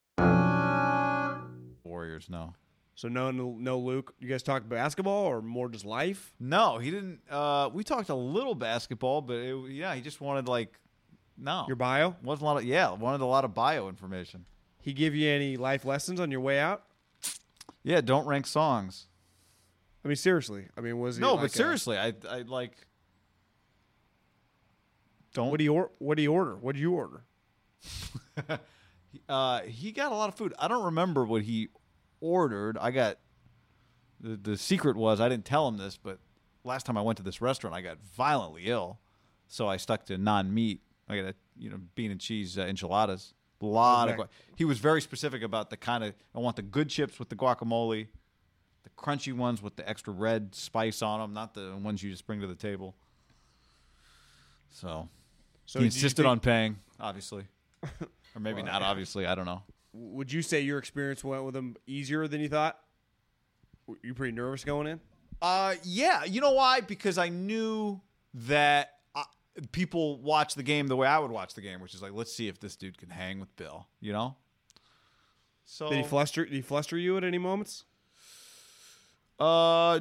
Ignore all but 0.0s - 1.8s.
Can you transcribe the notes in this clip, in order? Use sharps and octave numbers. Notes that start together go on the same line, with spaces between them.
B1 F2 C#4 D4 G#5